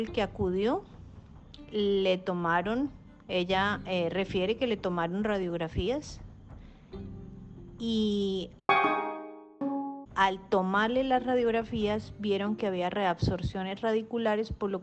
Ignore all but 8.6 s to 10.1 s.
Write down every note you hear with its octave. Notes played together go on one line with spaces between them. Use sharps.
G4 F5 G5 G#5 C#6 D#6
D#4 G#4 C#6 D#6
C#4